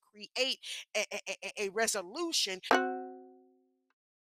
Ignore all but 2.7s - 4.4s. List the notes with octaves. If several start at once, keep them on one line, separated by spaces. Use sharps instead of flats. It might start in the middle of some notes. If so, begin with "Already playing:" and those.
C4 F#4 F#5